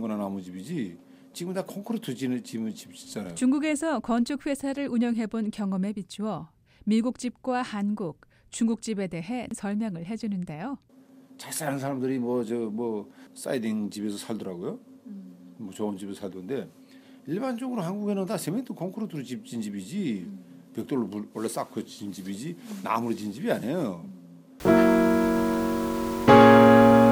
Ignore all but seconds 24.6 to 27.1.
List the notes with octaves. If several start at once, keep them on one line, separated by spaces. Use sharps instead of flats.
F#3 A#3 E4
A#2 A#3 C#4 G#4 C#5